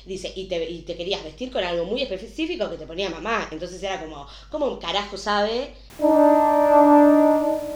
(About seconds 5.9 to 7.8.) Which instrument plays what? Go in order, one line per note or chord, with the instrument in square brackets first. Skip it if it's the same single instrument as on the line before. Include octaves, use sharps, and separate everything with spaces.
[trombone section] D4 D#4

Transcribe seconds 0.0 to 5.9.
Dice, y te, y te querías vestir con algo muy específico que te ponía mamá. Entonces era como, ¿cómo un carajo sabe